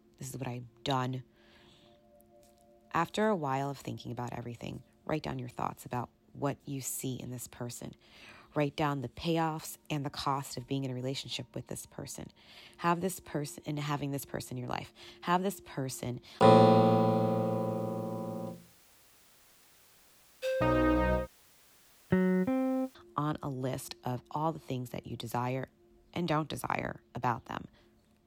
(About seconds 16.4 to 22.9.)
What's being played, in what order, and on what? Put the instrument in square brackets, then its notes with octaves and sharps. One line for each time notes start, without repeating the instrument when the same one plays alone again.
[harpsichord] A#1 A2
[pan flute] C5
[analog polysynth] B1 D#4
[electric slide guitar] F#3
C4